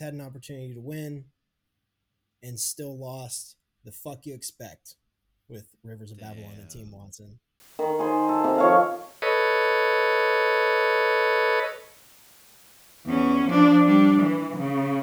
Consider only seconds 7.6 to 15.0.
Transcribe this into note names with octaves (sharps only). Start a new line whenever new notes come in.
D#3
G#4 C5
A4
C3
F3 C#5 F5
A4 B4 C#5 D#5
E2 C#4
F3 D4
G3 D4
E3
C#3